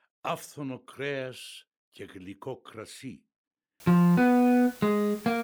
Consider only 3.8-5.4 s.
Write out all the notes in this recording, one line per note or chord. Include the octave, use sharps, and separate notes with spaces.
F3
B3
G#3
A#3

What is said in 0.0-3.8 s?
άφθονο κρέας και γλυκό κρασί.